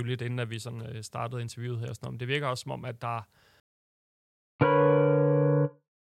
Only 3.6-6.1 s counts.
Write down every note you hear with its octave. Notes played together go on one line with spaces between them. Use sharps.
D3 A#4 B4 C#5 B5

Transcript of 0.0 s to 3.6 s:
jo lidt inden, at vi sådan, øh, startede interviewet her, og sådan, om det virker også som om, at der